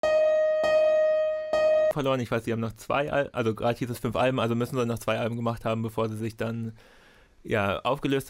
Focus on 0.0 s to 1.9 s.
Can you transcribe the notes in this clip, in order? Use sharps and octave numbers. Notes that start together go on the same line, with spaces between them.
D#5
D#5
D#5